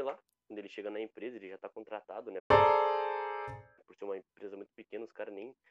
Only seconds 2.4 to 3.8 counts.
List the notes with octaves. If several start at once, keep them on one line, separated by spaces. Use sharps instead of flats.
G#4 A4 C5 D5 A#5